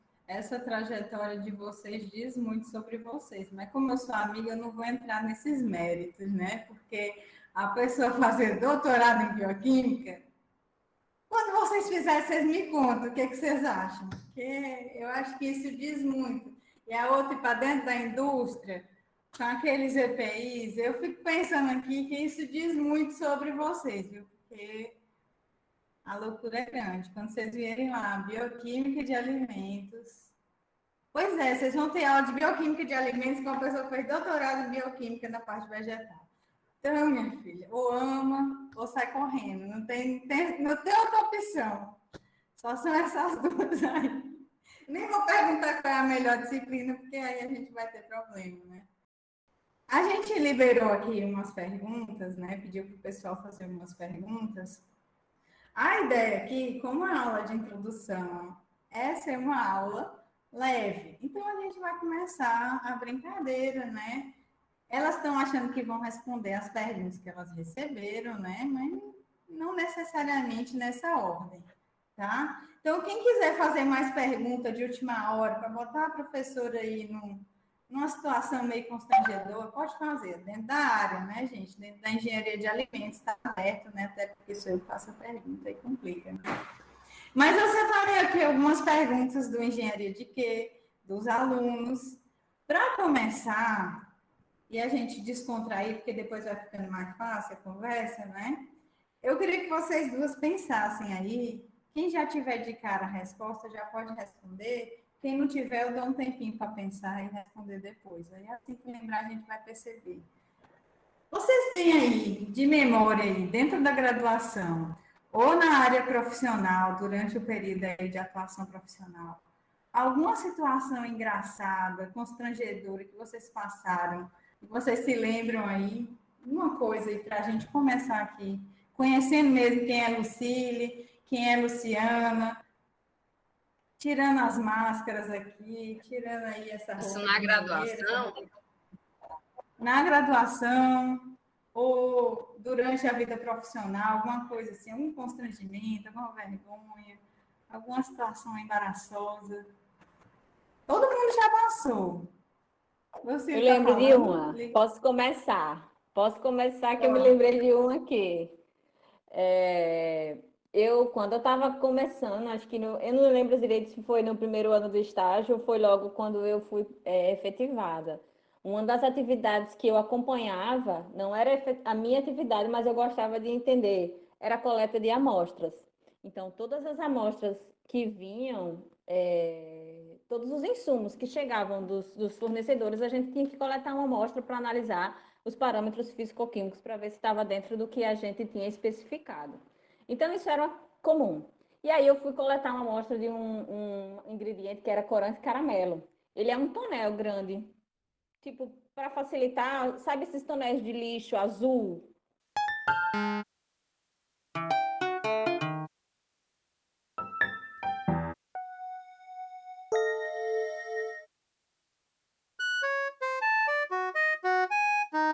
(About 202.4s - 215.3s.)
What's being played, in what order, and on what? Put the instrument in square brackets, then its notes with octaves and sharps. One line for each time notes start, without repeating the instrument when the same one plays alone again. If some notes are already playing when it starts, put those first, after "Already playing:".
[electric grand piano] G#5
A6
[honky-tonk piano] A5 F6 G6
[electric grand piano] G#3
[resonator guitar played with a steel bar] E3
G5
F#4
A3
F4
D#3
[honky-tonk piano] E6
A6
G5
E2
[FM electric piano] F#5
A4 D#5 F5 A#6
[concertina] F#6
C#5
C5
A5
D5
F#4
D#5
F#4
G#5
D#4